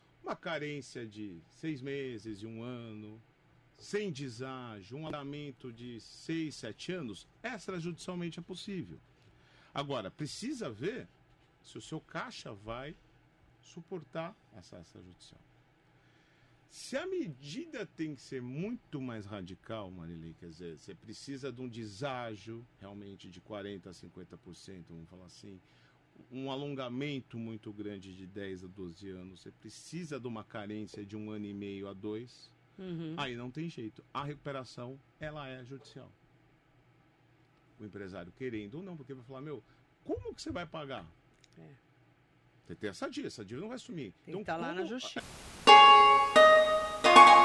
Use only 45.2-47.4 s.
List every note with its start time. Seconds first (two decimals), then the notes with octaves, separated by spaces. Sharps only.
45.67 G#4 C#5
46.36 D#5
47.04 F4 C#5 D#5
47.16 G#5 C#6
47.27 D#5 G#5